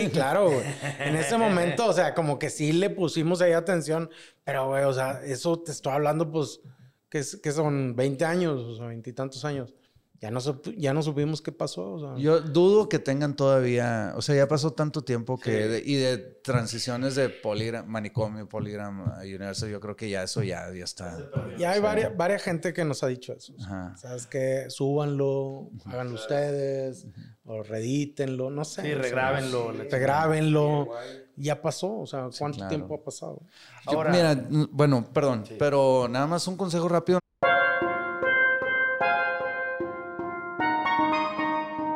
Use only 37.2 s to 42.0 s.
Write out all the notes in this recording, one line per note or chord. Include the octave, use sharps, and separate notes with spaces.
C5 C#5 F5
F4
C5
C5
C5 F5 G#5
C5
F4
F4
D#4 F#5 A#5
A#5 C#6
D#4
C6 D#6
D#4 A#5 C#6
D#4